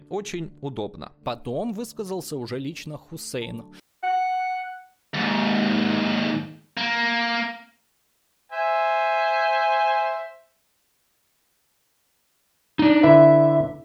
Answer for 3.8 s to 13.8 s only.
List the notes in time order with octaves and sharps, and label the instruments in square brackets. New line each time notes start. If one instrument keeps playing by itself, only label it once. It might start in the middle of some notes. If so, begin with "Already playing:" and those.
[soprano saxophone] F#5
[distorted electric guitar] D#2 G#2
A#3
[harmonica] C5 E5 G#5
[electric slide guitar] D4 D#4
[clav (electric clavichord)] D3 E4 B4 [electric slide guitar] E5